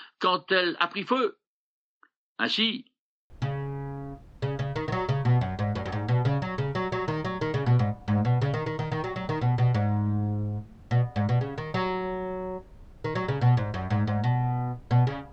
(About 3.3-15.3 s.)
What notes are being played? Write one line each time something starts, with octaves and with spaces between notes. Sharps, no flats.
C#3
C#3
C#3
D#3
D#3
F#3
C#3
B2
F#2
G#2
F#2
F#2
G#2
B2
C#3
F#3
C#3
F#3
F#3
D#3
F#3
D#3
C#3
B2
G#2
G#2
B2
C#3
D#3
D#3
D#3
D#3
F#3
F#3
D#3
B2
B2
G#2
B2
G#2
B2
C#3
D#3
F#3
D#3
F#3
C#3
B2
G#2
F#2
G#2
G#2
B2
B2
C#3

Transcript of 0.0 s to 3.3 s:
quand elle a pris feu. Ainsi,